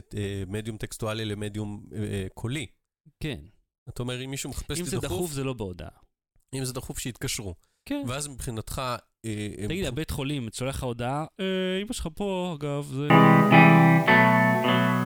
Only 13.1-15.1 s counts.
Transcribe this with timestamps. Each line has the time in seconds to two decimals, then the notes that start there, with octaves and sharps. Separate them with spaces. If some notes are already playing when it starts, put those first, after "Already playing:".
Already playing: C3 E3 G3 G#3
13.51 C3 E3 G3
14.07 B2 F#3 A3
14.64 B2 F#3